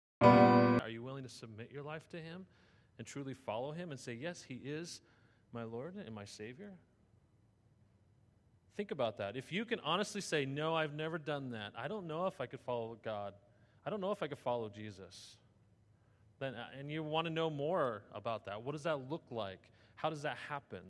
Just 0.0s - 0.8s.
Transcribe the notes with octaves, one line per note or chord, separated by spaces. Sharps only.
A#2 G3 B3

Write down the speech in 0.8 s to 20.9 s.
Are you willing to submit your life to Him and truly follow Him and say, Yes, He is my Lord and my Savior? Think about that. If you can honestly say, No, I've never done that, I don't know if I could follow God, I don't know if I could follow Jesus, then, uh, and you want to know more about that, what does that look like? How does that happen?